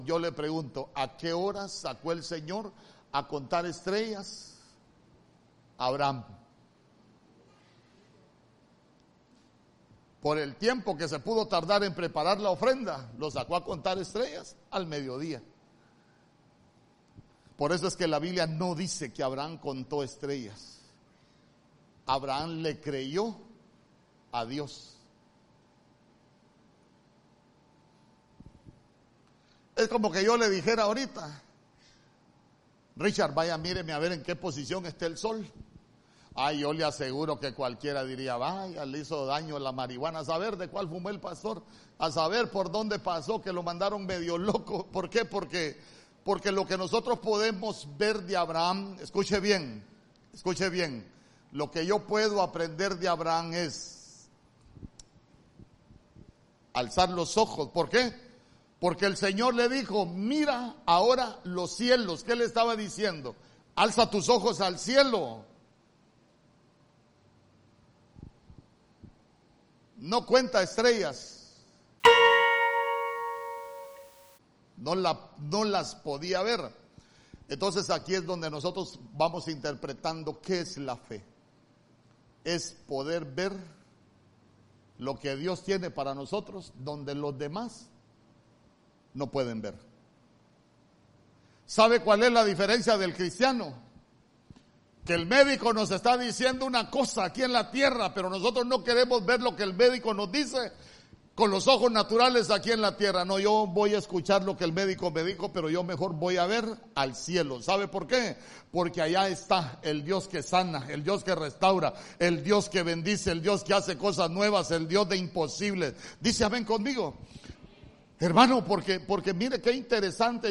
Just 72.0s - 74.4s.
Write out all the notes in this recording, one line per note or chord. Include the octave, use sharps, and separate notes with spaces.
A#4 C#5 A#5 B5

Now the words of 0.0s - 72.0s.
Yo le pregunto, ¿a qué horas sacó el Señor a contar estrellas? Abraham. Por el tiempo que se pudo tardar en preparar la ofrenda, lo sacó a contar estrellas al mediodía. Por eso es que la Biblia no dice que Abraham contó estrellas. Abraham le creyó a Dios. Es como que yo le dijera ahorita, Richard, vaya, míreme a ver en qué posición está el sol. Ay, yo le aseguro que cualquiera diría, vaya, le hizo daño la marihuana. A saber de cuál fumó el pastor, a saber por dónde pasó, que lo mandaron medio loco. ¿Por qué? Porque, porque lo que nosotros podemos ver de Abraham, escuche bien, escuche bien, lo que yo puedo aprender de Abraham es alzar los ojos. ¿Por qué? Porque el Señor le dijo, mira ahora los cielos. ¿Qué le estaba diciendo? Alza tus ojos al cielo no cuenta estrellas,